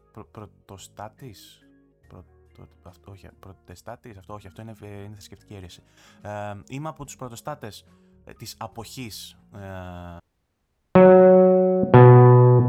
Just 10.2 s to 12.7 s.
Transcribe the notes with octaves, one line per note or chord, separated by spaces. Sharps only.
F#3
B2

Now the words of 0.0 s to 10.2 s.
προ, πρωτοστάτης το, αυτό, όχι, προτεστάτη, αυτό όχι, αυτό είναι, είναι θρησκευτική αίρεση. Ε, είμαι από τους πρωτοστάτες ε, της αποχής ε,